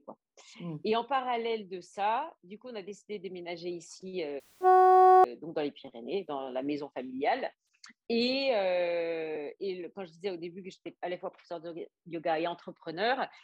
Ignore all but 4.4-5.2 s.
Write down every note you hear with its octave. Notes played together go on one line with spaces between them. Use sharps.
F#4